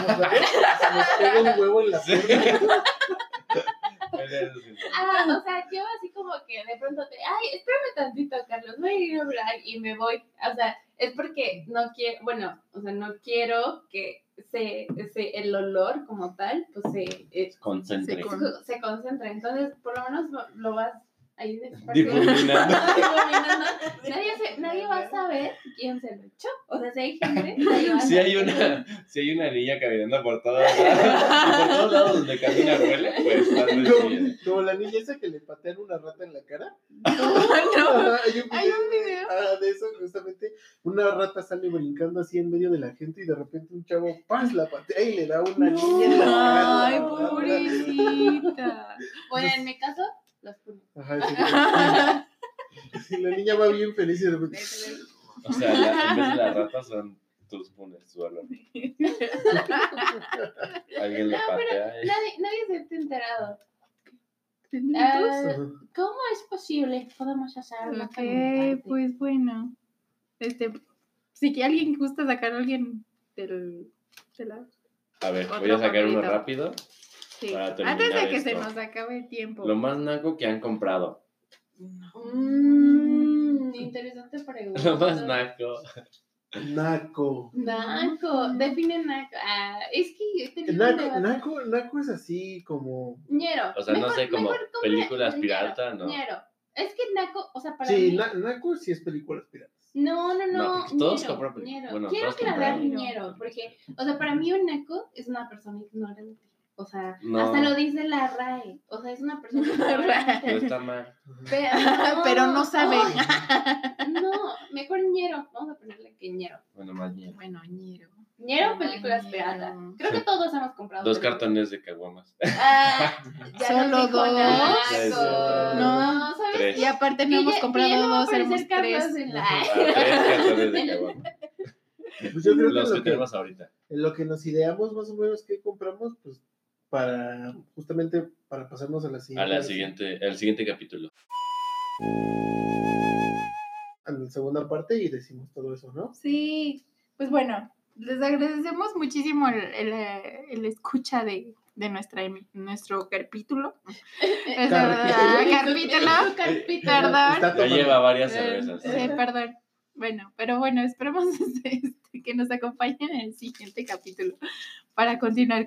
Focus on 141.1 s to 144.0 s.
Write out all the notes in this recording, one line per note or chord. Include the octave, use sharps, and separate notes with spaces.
B5
A1 G#5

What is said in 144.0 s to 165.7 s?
a la segunda parte y decimos todo eso, ¿no? Sí, pues bueno, les agradecemos muchísimo el, el, el escucha de, de nuestra, nuestro capítulo. Es verdad, Carpítulo. capítulo. Carpita. Perdón. Lleva varias cervezas. Sí, perdón. Bueno, pero bueno, esperemos este, que nos acompañen en el siguiente capítulo para continuar